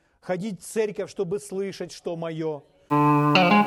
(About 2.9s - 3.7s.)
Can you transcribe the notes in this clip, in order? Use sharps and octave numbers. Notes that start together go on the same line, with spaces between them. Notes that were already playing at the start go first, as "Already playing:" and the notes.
Already playing: D3
F#3
F3
G#3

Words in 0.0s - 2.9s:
ходить в церковь, чтобы слышать, что мое,